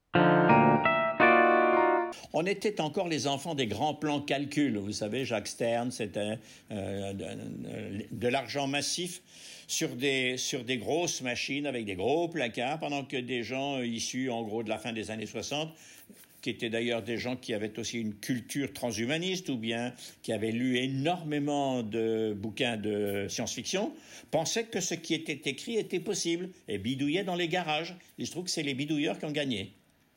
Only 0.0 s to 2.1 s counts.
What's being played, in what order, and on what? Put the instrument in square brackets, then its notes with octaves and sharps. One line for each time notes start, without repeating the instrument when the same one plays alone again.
[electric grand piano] D3 D#4 [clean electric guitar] F3
[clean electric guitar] D2 A#2 A#3 [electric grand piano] G5 A#5 D#7
[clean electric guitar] E5
[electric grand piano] A#3 F4 [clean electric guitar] D#4 F#4 D5
[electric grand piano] F4 A#5